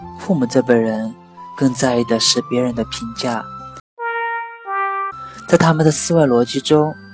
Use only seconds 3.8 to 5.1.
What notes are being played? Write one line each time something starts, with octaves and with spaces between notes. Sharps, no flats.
A#4
G4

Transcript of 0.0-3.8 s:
父母这辈人更在意的是别人的评价，